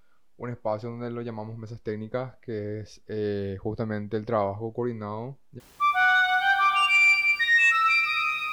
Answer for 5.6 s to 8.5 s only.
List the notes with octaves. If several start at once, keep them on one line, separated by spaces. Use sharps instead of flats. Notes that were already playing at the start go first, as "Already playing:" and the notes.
D6
F#5
G5
D6
F7
D7
A#6
E7
E6
D7
D#6